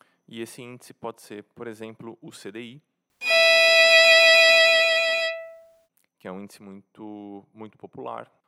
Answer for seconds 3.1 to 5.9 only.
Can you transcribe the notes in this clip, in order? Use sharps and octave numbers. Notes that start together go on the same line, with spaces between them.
E5 D#7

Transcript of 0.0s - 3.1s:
E esse índice pode ser, por exemplo, o CDI,